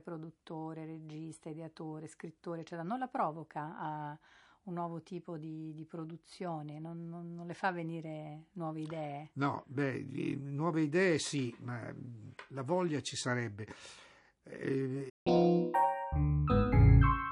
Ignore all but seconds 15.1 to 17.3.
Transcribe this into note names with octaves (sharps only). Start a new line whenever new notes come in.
F3 B3 D#4 F4
C#5 G5 A#5
D2 D3
G1 G#2 B3 D#6 E6
A1 F2 C#3 G#5 C7
C6 C#6 E6 G6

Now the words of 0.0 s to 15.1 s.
produttore, regista, ideatore, scrittore, eccetera, non la provoca a un nuovo tipo di, di produzione, non, non- non le fa venire nuove idee. No, beh, nuove idee sì, ma la voglia ci sarebbe. Eh,